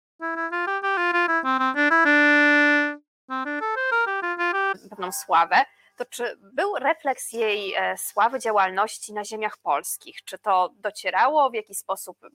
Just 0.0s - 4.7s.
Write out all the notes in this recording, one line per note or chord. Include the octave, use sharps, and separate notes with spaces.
E4
E4
F4
G4
G4
F4
F4
E4
C4
C4
D4
E4
D4
C4
D4
A4
C5
A#4
G4
F4
F4
G4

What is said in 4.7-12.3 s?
pewną sławę, to czy był refleks jej e, sławy działalności na ziemiach polskich? Czy to docierało w jakiś sposób,